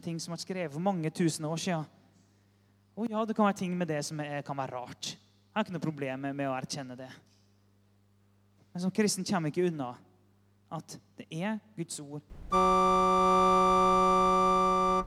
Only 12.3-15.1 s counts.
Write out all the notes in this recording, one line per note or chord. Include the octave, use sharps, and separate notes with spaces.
F#3 D6